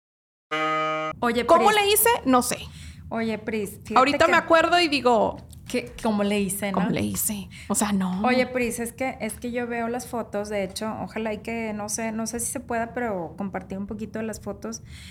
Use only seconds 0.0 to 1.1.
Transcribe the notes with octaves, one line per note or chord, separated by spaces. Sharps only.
D#3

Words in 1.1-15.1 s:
Oye, ¿Cómo Pris. le hice? No sé. Oye, Pris. Ahorita que- me acuerdo y digo, que- ¿Cómo le hice, no? ¿cómo le hice? O sea, no. Oye, Pris, es que, es que yo veo las fotos, de hecho, ojalá y que, no sé, no sé si se pueda, pero compartir un poquito de las fotos.